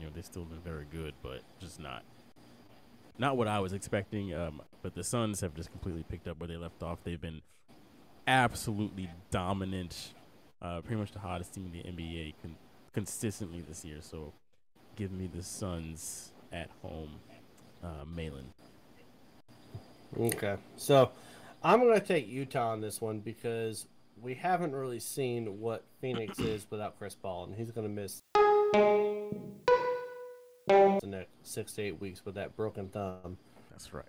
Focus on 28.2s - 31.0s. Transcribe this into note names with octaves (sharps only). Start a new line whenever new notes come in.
G#4
G#3
B4
G3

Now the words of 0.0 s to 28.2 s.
You know, they've still been very good, but just not not what I was expecting. Um, but the Suns have just completely picked up where they left off. They've been absolutely dominant uh, pretty much the hottest team in the NBA con- consistently this year. So give me the Suns at home, uh, Malin. Okay, so I'm going to take Utah on this one because we haven't really seen what Phoenix is without Chris Paul, and he's going to miss